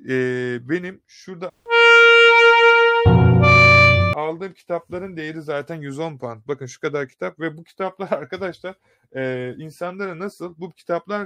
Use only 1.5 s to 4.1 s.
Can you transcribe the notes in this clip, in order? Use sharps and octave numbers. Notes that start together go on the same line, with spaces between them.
A#4
F#2 B2 F3
D5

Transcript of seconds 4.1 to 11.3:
aldığım kitapların değeri zaten 110 pound. Bakın şu kadar kitap ve bu kitaplar arkadaşlar e, insanlara nasıl bu kitaplar